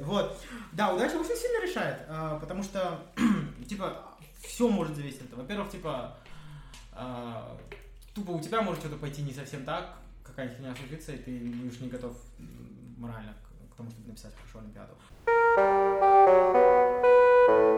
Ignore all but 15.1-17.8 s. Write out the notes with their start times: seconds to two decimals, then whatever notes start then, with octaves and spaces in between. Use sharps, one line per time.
15.27 A#4
15.57 G3
16.02 G4
16.26 F#3
16.54 B3
17.04 B4
17.47 A2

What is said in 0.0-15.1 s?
Вот. Да, удача очень сильно решает, а, потому что, типа, все может зависеть от этого. Во-первых, типа, а, тупо у тебя может что-то пойти не совсем так, какая-нибудь фигня случится, и ты будешь не готов морально к, к тому, чтобы написать хорошо Олимпиаду.